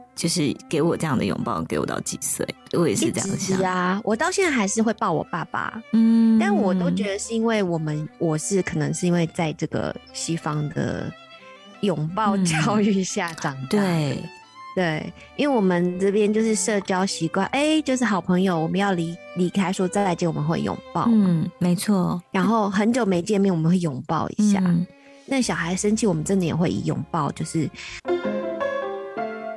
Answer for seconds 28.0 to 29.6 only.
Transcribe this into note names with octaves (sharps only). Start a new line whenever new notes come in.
C4 F4
G#3 C5
E4
C5 C#5
G4
A3 E5 F5